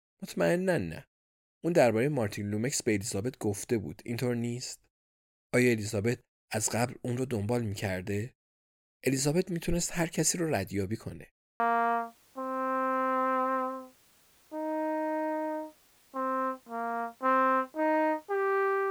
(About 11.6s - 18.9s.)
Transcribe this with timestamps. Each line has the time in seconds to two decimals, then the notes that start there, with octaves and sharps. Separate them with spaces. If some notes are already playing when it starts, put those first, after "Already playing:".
Already playing: A#3
12.38 C4
14.54 D#4
16.15 C4
16.69 A#3
17.23 C4
17.77 D#4
18.30 G4